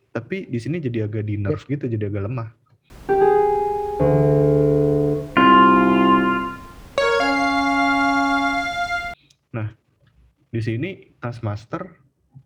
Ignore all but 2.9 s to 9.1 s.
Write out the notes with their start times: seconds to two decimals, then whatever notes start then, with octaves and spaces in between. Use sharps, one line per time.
3.09 G4
3.21 G#4
3.99 D2
5.37 C2 F4
6.98 A#4 C#5
7.20 C#4 F5